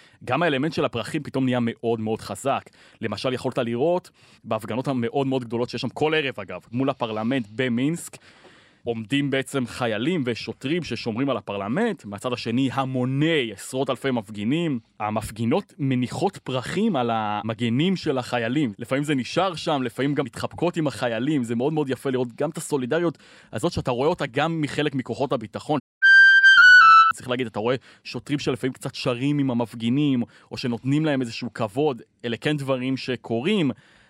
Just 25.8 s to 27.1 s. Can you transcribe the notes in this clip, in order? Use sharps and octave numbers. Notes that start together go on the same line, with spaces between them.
G6
G6
F6
F#6
E6